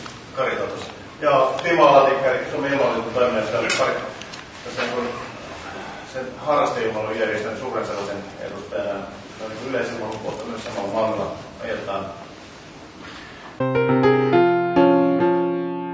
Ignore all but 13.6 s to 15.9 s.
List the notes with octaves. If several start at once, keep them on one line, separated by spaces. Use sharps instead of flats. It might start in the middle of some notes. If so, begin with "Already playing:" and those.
Already playing: C3 C5
A#4
C3
G#4
F3 F4
F3 C#4
F3 C#4